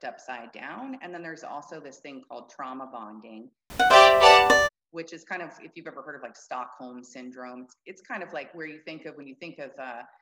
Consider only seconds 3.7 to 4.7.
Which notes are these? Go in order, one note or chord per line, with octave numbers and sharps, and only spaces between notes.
F#5
G4 C5 D5 E5 G5
G4 B4 D5 F#5 A5
D5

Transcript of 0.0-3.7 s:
upside down. And then there's also this thing called trauma bonding,